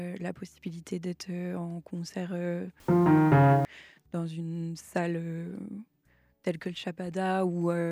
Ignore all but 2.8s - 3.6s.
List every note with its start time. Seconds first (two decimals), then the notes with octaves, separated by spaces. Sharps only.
2.88 F3
3.06 D#3
3.32 C#3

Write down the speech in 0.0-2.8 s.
la possibilité d'être en concert